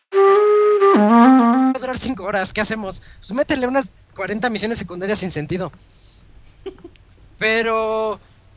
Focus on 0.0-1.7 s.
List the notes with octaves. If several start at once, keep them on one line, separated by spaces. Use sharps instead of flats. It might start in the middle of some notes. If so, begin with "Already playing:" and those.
G4
G#4
G4
G#3
A#3
C4
A#3
C4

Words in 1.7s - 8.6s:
a durar 5 horas. ¿Qué hacemos? Pues métele unas 40 misiones secundarias sin sentido. Pero,